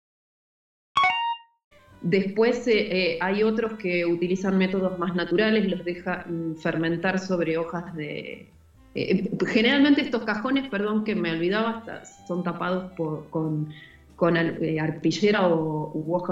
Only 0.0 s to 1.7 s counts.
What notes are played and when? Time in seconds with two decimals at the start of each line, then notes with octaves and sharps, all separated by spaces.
0.97 C#6
1.03 F#5
1.10 A#5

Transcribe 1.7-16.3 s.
Después eh, eh, hay otros que utilizan métodos más naturales, los dejan fermentar sobre hojas de... Eh, generalmente estos cajones, perdón que me olvidaba, son tapados con, arpillera o